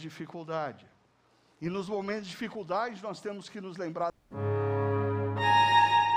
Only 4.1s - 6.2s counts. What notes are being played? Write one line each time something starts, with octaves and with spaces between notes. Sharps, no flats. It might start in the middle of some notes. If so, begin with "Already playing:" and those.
G#2 C#3
G#5 A#5 A#6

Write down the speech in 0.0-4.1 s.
de dificuldade. E nos momentos de dificuldade nós temos que nos lembrar